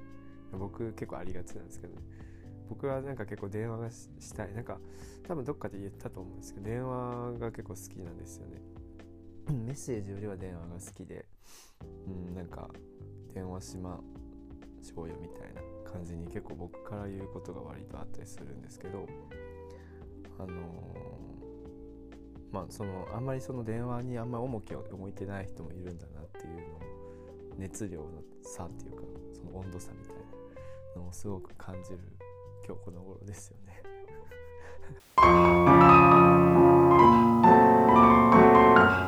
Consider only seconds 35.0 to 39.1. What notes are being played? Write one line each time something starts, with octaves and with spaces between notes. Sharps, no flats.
C6
F2 C#6
C#6
C#3 F3 D6
E6
D#6
F2 D#6
C#3 F3
C6
A#2 B5
F#3 A3 C4 A5
A#2 B5
D6
C#6
C6
F#3 A3 C4 C#6
C6
F#2 F6